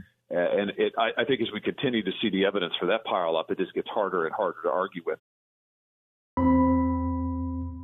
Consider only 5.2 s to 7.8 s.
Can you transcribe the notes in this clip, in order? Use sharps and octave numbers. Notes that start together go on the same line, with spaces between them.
E2 C4 B5